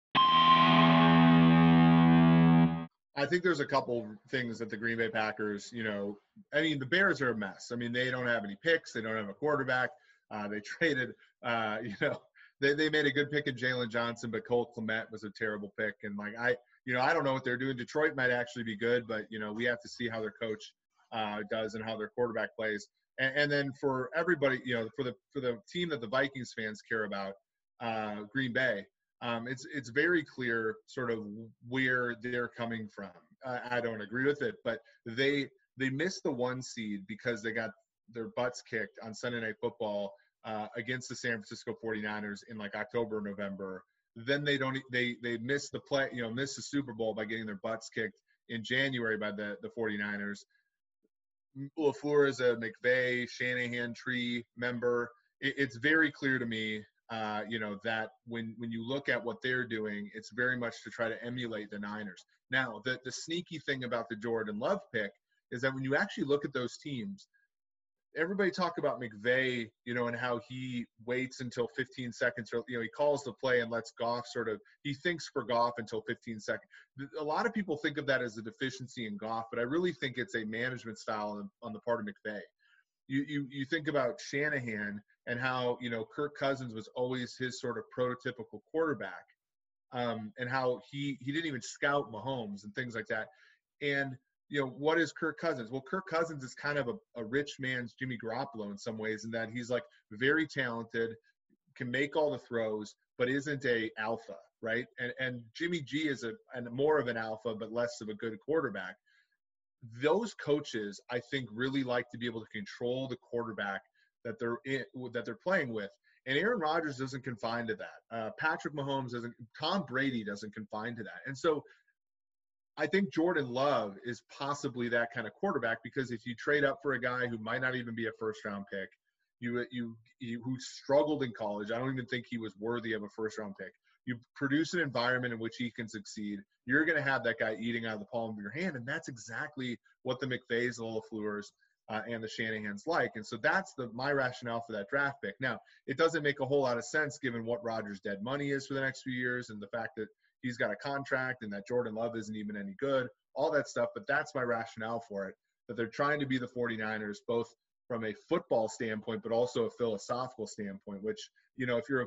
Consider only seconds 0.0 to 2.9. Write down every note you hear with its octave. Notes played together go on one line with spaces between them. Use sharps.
E2 C6